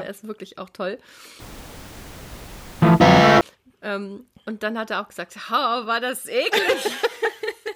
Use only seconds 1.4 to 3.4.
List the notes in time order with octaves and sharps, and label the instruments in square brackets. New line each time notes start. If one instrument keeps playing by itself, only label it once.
[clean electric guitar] E3 F3 A3
[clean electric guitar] F2 F#3 [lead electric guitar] F4 B4
[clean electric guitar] A3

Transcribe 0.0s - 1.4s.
Der ist wirklich auch toll.